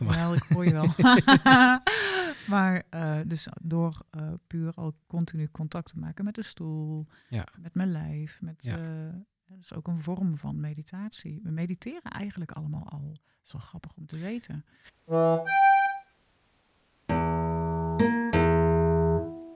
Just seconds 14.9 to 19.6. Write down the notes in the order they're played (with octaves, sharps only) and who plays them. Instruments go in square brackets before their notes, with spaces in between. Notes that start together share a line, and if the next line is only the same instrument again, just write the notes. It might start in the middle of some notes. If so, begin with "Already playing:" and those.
[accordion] E3
G5
[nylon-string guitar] E2
A#3
E2